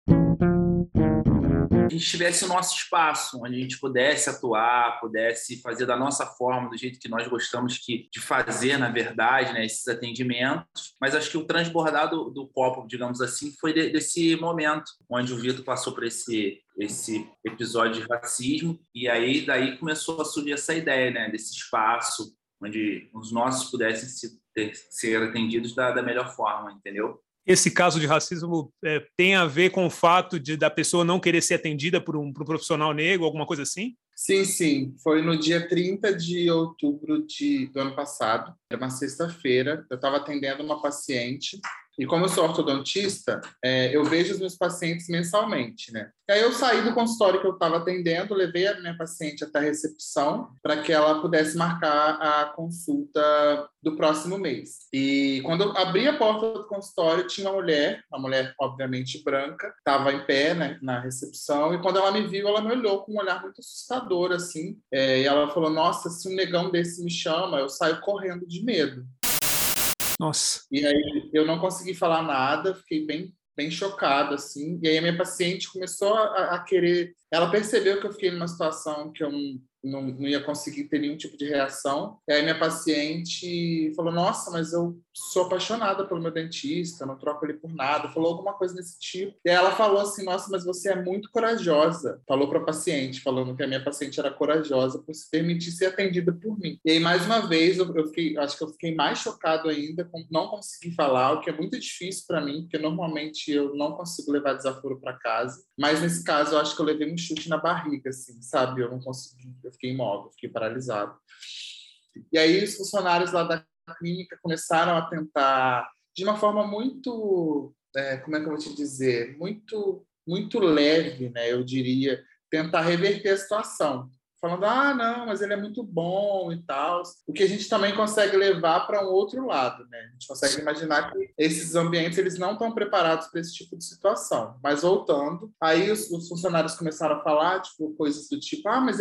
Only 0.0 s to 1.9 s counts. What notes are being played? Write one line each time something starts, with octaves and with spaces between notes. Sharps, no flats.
D1 A#1 E3 C#4
D1 F3
F#1 A2 D3 D#3
F1 D2 G#2 B2
G1 E2 C#3
F#2 A#2 C#3 F3